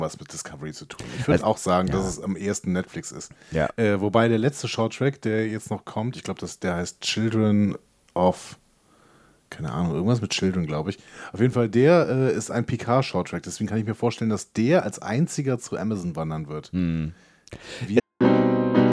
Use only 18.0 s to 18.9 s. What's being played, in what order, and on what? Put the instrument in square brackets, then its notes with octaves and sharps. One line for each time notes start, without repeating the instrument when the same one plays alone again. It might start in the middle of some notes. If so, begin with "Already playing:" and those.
[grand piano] B2 G3 C4 D#4
B2 G3 B3 D#4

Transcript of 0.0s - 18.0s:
was mit Discovery zu tun. Ich würde also, auch sagen, ja. dass es am ehesten Netflix ist. Ja. Äh, wobei der letzte Shorttrack, der jetzt noch kommt, ich glaube, der heißt Children of keine Ahnung, irgendwas mit Children, glaube ich. Auf jeden Fall, der äh, ist ein Picard-Shorttrack. Deswegen kann ich mir vorstellen, dass der als einziger zu Amazon wandern wird. Hm. Wir